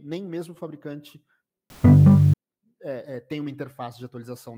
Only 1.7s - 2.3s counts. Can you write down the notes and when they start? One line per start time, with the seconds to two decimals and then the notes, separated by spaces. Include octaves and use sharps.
1.84 G2 B3
1.88 D3
2.06 G3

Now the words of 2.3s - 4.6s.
é, é, tem uma interface de atualização